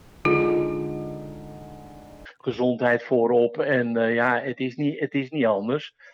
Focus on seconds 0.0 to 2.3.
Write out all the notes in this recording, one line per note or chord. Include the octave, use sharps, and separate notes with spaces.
D3 G#3 D#4 F4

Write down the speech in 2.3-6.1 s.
Gezondheid voorop en uh, ja, het is, niet, het is niet anders.